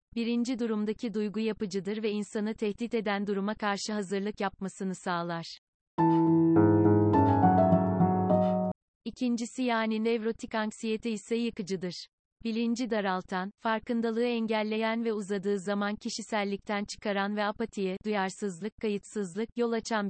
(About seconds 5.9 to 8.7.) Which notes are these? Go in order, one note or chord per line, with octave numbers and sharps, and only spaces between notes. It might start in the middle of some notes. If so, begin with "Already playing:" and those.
E3 A5
E3
G#2
G#2
F#2 A5
G#5
F#3 F#5
E5
F#3 E5
F#3
F#3 D#5